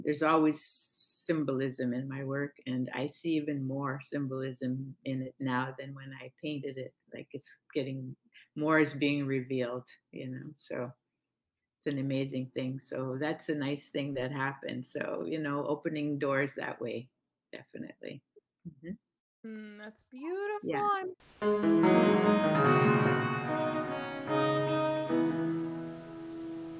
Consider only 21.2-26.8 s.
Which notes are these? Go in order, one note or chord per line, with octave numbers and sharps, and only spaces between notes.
G#3
E3
F#3 D#4
A#3
G#3
F#3
G#3 D#4
D#3
C#3
B2 F#4
A#2
B2 F#4
D#4
C#4
C#3 D#4
D#4
E3 B3
E3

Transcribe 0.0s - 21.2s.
there's always symbolism in my work, and I see even more symbolism in it now than when I painted it. Like it's getting more is being revealed, you know. So it's an amazing thing. So that's a nice thing that happened. So, you know, opening doors that way, definitely. Mhm. Mm, that's beautiful. Yeah. I'm